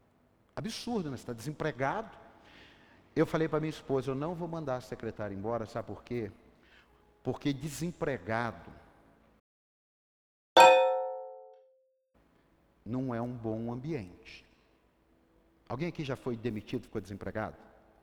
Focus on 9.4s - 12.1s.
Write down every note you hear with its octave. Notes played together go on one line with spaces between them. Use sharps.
A4 C5 F#5 A#5 D#7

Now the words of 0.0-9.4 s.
Absurdo, né? Você está desempregado. Eu falei para minha esposa, eu não vou mandar a secretária embora, sabe por quê? Porque desempregado